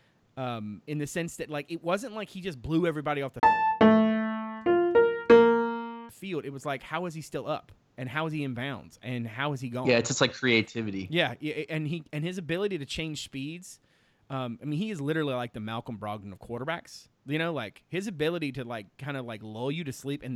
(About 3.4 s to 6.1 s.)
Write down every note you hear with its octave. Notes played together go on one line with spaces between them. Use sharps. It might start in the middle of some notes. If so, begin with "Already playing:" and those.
A5
A3
F4
A#4
A#3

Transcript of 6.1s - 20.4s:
field. It was like how is he still up and how is he in bounds and how is he going? Yeah, it's just like creativity. Yeah, and he and his ability to change speeds. Um, I mean, he is literally like the Malcolm Brogdon of quarterbacks. You know, like his ability to like kind of like lull you to sleep and